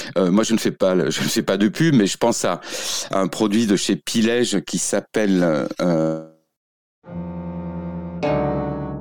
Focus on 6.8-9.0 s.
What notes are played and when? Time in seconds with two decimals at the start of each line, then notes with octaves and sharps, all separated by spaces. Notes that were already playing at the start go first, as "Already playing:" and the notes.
7.04 E2 F3
8.23 C#2 D3 F#3 C#4 D#4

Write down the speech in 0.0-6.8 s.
Euh, moi, je ne fais pas, je ne fais pas de pub, mais je pense à, à un produit de chez Pilège qui s'appelle. Euh,